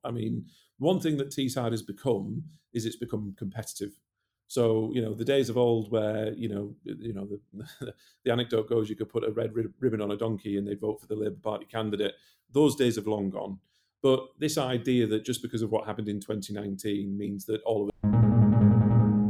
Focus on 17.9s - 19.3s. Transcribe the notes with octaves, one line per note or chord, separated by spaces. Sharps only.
G#2
A#2
G#2
A#2
G#2
A#2
G#2
A#2
G#2
A#2
G#2